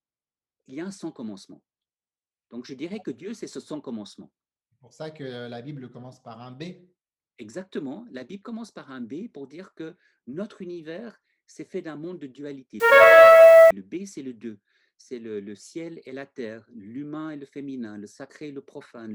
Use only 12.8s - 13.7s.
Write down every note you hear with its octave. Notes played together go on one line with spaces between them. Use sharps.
A#4
C#5
E5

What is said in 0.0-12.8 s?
il y a un sans commencement. Donc, je dirais que Dieu, c'est ce sans commencement. C'est pour ça que la Bible commence par un B. Exactement. La Bible commence par un B pour dire que notre univers, c'est fait d'un monde de dualité.